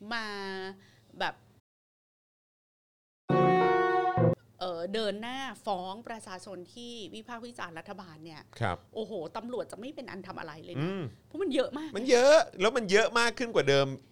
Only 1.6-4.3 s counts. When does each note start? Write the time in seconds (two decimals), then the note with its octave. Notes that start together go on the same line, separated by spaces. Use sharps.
3.30 D3 F3 A#3 F#4
3.61 F4 A#4
4.17 A#2 E3 C5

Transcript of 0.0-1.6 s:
มาแบบ